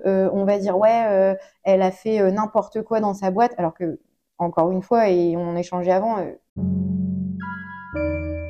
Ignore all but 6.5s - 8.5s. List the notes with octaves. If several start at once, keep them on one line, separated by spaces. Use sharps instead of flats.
F#2 C#3 F3 F#3 G#3
B5 F6 G#6
E2 D3 D#4 D5 D7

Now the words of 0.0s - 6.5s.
on va dire ouais, elle a fait n'importe quoi dans sa boîte, alors que encore une fois et on échangeait avant.